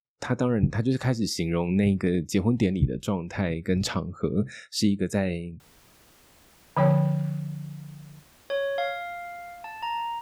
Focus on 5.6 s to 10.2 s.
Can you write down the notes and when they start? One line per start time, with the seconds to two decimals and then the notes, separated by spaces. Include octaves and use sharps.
6.77 D3 F3 C#5 G5
8.50 C#5
8.78 F5
9.64 A5
9.82 A#5